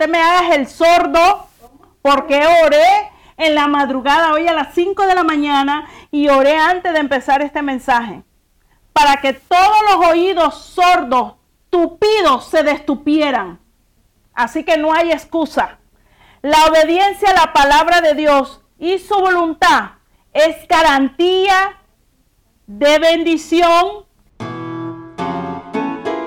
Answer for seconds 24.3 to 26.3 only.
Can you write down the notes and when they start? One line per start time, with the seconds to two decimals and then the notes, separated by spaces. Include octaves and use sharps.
24.40 B2 E3
25.18 F2 C#3 F3 F#3 F#4 G4
25.73 E3 B3 C#4 A4
26.05 E4 F4 G4 G#4 A#4 B4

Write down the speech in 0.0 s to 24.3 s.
te me hagas el sordo, porque oré en la madrugada hoy a las 5 de la mañana y oré antes de empezar este mensaje. Para que todos los oídos sordos, tupidos, se destupieran. Así que no hay excusa. La obediencia a la palabra de Dios y su voluntad es garantía de bendición,